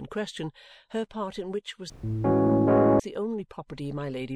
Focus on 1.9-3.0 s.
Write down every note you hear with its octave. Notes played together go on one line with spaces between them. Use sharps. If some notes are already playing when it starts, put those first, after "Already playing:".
A2
E3 G#3 C#4 F#4
A2
E3 G#3 C#4 F#4